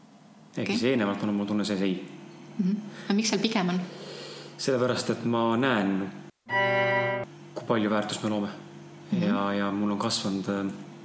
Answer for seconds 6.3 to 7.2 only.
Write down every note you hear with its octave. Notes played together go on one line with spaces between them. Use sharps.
B2 G3 B5